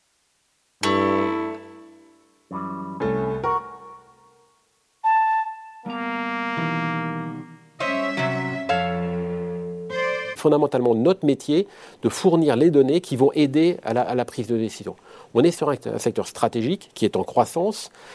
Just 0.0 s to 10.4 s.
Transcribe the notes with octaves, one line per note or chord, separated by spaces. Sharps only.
G2 A3 E4
F#2 E3 G3
C2 A3 C#4
F#4 A#4
A5
G3 A#3 B3 A#5
B2 D#3 E3 G3
G3 C#4 C5 C#5 D#5 E5
C3 F#3
F2 A4 C#5 F5
C5 D5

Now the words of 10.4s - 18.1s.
fondamentalement notre métier de fournir les données qui vont aider à la prise de décision. On est sur un secteur stratégique qui est en croissance